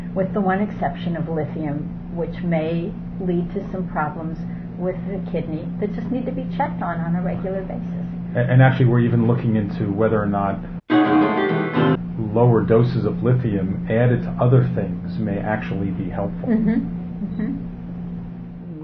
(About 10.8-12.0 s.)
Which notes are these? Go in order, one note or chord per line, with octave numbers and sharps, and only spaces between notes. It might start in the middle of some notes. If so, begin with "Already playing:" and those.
D#4 E4 G#4 C#5 F#5
F2 C#3 G#3
G#3 A3
G4
E3
D#2 A2 B3 C4 D4 F4